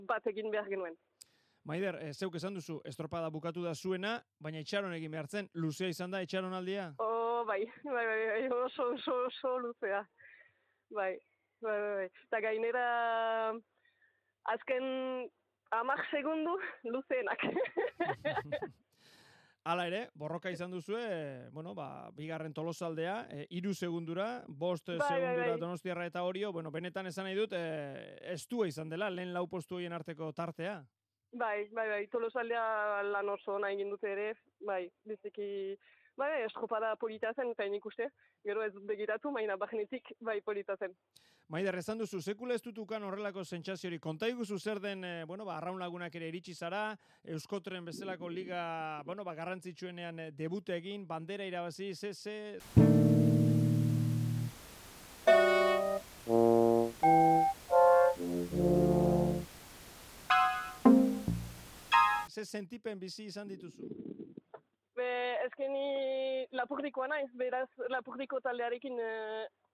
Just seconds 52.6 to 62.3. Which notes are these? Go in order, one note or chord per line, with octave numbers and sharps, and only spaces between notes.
A#2 D#3 A3 D4
G3 F#4 D#5 E5
A#2
E3 G5
C5 C#5 F5 A5
F2
D2 F3
F#5 C6 D#6 E6 F#6 G#6
G#3 A#3 C4
A#1
G#5 A#5 C6 D#6 E6 G#6